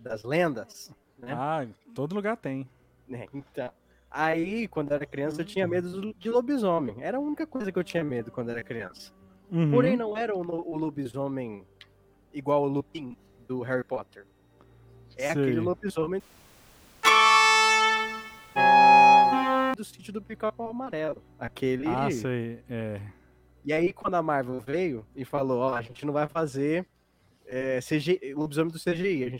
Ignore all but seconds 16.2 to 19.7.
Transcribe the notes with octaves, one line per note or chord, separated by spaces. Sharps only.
A3 A4 C#6 D6
C3 F#3 G#5
C4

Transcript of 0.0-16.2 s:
das lendas. Né? Ah, todo lugar tem. É, então, aí, quando eu era criança, eu tinha medo de lobisomem. Era a única coisa que eu tinha medo quando eu era criança. Uhum. Porém, não era o, o lobisomem igual o Lupin do Harry Potter. É sei. aquele lobisomem